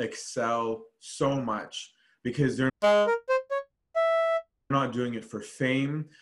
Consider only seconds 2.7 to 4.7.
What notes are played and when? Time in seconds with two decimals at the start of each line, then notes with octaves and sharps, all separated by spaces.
2.83 G#3 G#4
3.07 A#4
3.29 C5
3.51 C#5
3.96 E5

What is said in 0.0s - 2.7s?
excel so much because they're